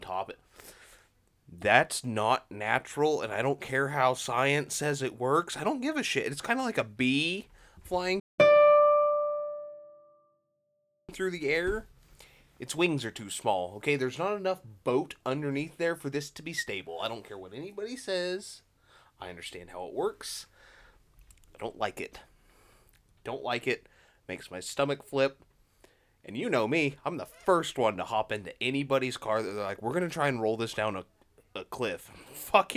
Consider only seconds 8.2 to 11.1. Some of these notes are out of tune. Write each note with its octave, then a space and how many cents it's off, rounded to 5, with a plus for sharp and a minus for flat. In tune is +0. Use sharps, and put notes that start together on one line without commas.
D5 +10